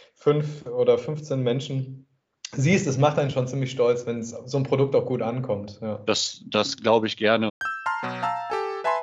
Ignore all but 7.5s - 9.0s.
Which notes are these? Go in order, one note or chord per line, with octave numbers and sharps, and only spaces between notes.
E6 G6
A5 A#5 C6 F6
B2 F#3 B3
F5 A5 A#5 E6
G4 A4 G#5
B4 E5 G#5 A5 B5 C6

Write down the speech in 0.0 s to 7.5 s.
fünf oder 15 Menschen siehst, es macht einen schon ziemlich stolz, wenn so ein Produkt auch gut ankommt. Ja. Das, das glaube ich gerne.